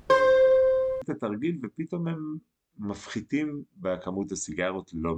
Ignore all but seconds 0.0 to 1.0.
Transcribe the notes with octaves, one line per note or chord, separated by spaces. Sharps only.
C5